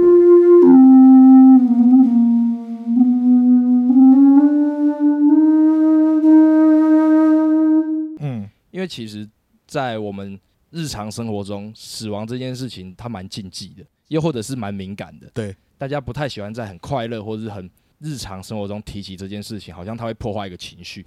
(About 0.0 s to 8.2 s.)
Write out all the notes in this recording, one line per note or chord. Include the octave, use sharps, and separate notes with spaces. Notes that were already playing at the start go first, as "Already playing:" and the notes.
Already playing: F4
C4
B3
A#3
B3
C4
A#3
C4
B3
C#4
C4
C#4
D4
D#4
D#4